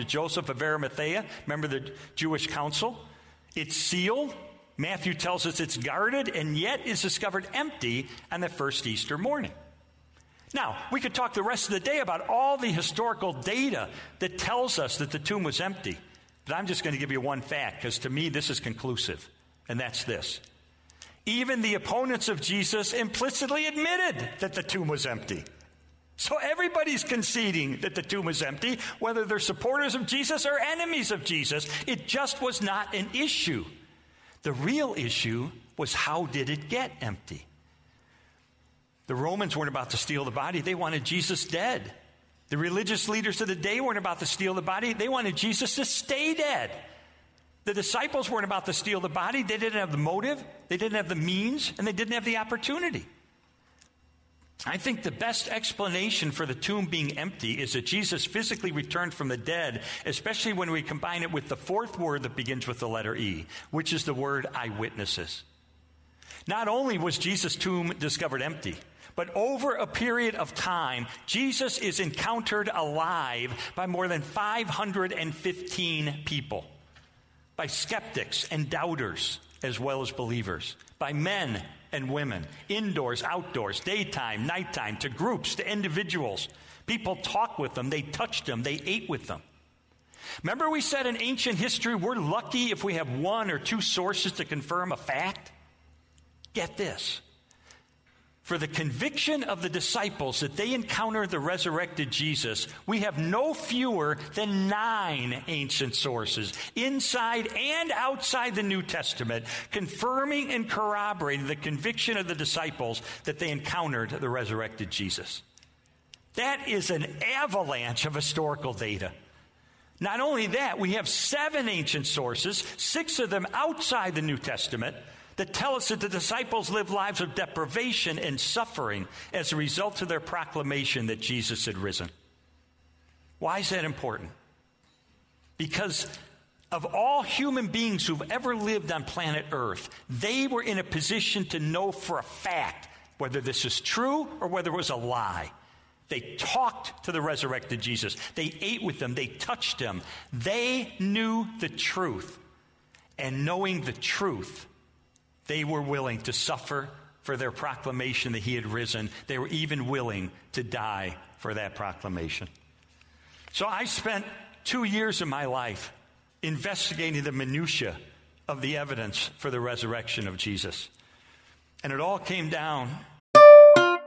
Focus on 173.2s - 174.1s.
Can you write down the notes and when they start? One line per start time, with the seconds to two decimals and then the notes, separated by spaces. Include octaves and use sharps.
173.35 D5
173.76 F4